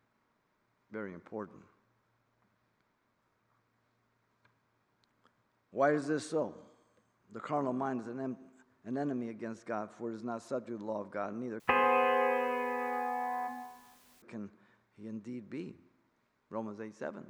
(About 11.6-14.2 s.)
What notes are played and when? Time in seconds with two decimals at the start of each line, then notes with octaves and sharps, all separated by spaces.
11.69 B3 G#4 C5